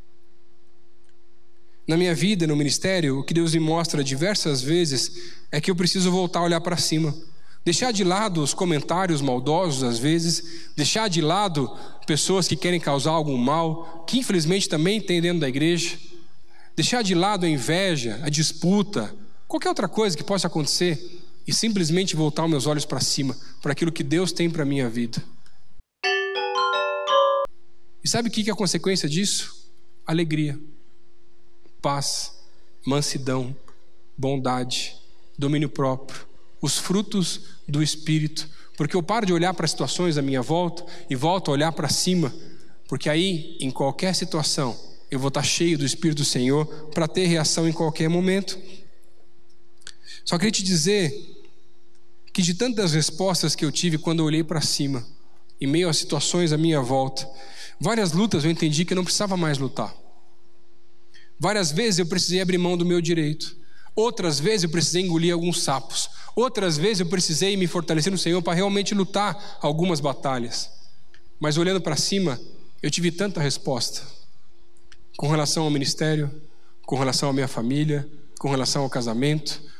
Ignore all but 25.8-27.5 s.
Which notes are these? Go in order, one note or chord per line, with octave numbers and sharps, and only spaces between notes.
G4 F#5 A6 B6 F#7 G7
B4 G#5 A5
C6 F6
D5 A5 E7
C#5 B5 C6 D6